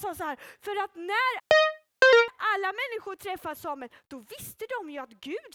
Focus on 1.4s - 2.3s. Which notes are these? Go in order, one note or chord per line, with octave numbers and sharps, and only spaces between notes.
D#5
C5
A#4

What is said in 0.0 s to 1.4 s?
sa så här, för att när